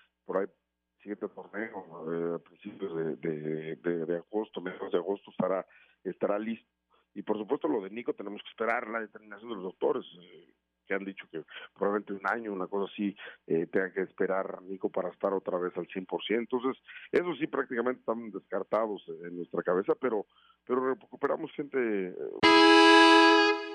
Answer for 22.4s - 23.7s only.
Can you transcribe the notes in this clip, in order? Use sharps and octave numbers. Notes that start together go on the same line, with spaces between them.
E4 G#4